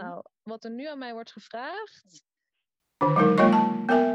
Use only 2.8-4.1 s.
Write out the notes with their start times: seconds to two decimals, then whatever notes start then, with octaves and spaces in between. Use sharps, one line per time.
3.01 D3 D#3 D4
3.16 F#3 G#3 D#4 A#4
3.38 G#3 A#3 F4 C#5 D#5 C#6
3.53 A5
3.89 B3 A#4 E5 G#5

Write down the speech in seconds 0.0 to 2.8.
nou, wat er nu aan mij wordt gevraagd,